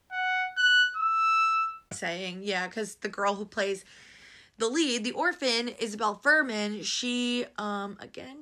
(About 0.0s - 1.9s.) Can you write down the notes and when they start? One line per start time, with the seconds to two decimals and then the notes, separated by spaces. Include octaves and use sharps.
0.12 F#5
0.57 F#6
0.97 E6